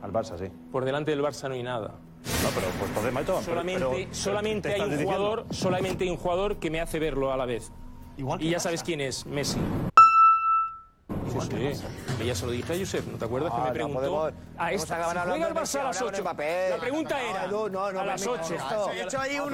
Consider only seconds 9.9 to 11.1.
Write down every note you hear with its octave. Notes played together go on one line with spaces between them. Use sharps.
E6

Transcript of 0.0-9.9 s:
Al Barça, sí. Por delante del Barça no hay nada. No, pero pues entonces, macho, pero- Solamente, pero- pero solamente te hay estás un diciendo- jugador, solamente hay un jugador que me hace verlo a la vez. Igual que y ya Barça. sabes quién es, Messi.